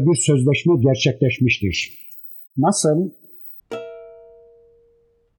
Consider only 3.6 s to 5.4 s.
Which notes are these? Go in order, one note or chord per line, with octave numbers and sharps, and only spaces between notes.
A#4 E5